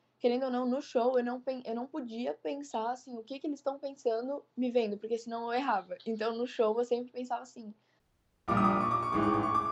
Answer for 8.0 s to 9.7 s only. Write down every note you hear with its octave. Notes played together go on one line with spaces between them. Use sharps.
A#1 A#2 G3 A#3 D6
D#6
D6
C#6
D6
C#6
A1 G#2 E3 G#3 D6
C#6
D6
C#6
D6